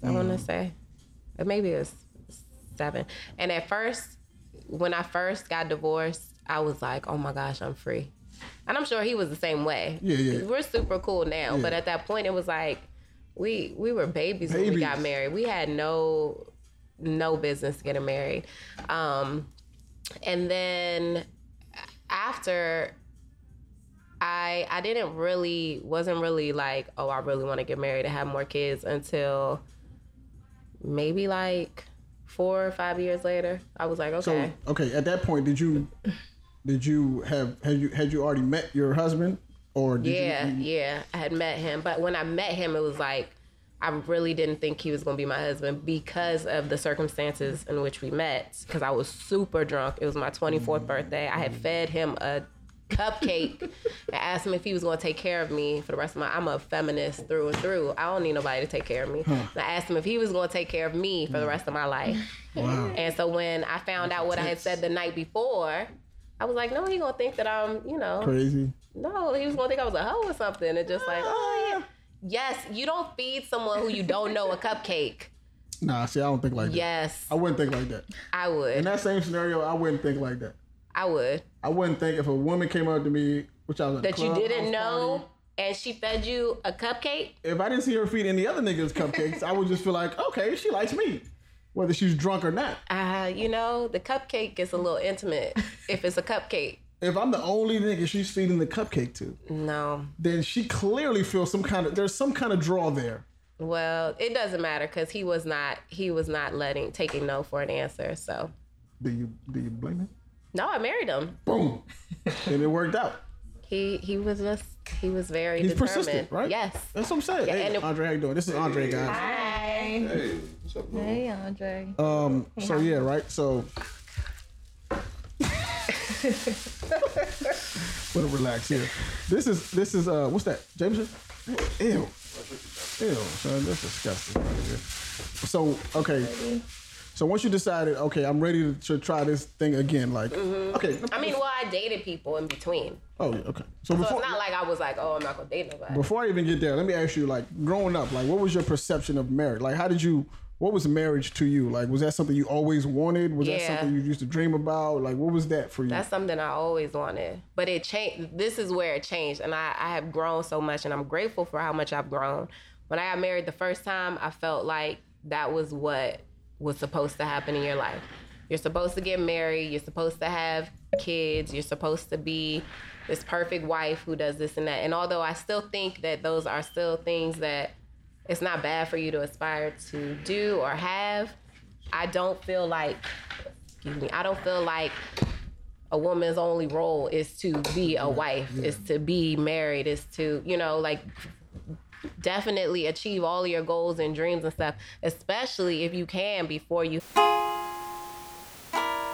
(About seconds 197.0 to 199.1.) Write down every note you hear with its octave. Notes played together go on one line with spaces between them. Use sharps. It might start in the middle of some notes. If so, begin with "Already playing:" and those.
F4 G#4
E4 G4 A#4 D5